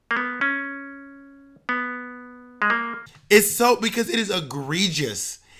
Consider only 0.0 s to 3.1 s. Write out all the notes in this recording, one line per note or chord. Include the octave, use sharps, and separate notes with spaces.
A#3
B3
C#4
B3
G#3
A#3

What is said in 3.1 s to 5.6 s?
It's so because it is egregious.